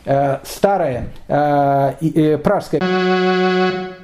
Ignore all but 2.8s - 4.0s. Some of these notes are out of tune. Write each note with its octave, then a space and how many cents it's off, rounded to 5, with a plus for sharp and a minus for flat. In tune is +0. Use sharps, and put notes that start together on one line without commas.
F#3 -10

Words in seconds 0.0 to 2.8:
старое пражское